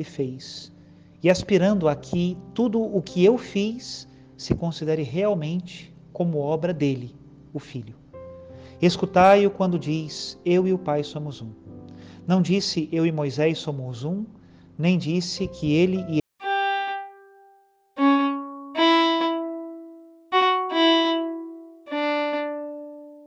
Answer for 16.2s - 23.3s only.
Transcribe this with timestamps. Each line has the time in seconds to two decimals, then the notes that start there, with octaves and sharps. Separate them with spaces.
16.43 G4
17.98 C#4
18.76 E4
20.33 F#4
20.72 E4
21.89 D4